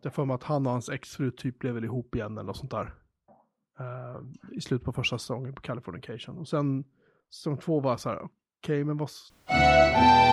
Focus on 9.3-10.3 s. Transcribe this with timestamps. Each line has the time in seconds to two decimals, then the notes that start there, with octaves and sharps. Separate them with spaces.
9.50 D2 C3 E3 E5 F#5
9.95 E2 B2 G#3 B3 G5 A5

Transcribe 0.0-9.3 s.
jag får mig att han och hans exfru typ blev väl ihop igen eller något sånt där. Eh, I slutet på första säsongen på Californication. Och sen säsong två var så här, okej men vad,